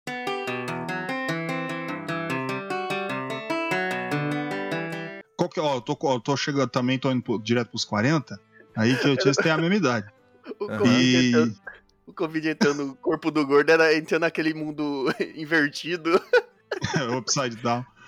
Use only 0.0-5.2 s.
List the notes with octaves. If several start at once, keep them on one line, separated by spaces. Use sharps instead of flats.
B3
G4
B2
E2
F#3
C4
E3
C4
E3
G2
E3
C3
G3
F#4
G3
C3
A3
E4
F#3
B2
D3
B3
G3
E3
G3